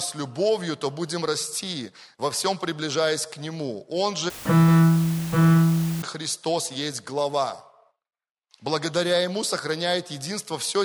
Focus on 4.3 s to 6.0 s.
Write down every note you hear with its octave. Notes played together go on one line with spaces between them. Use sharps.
E3
E3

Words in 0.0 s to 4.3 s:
с любовью, то будем расти, во всем приближаясь к Нему. Он же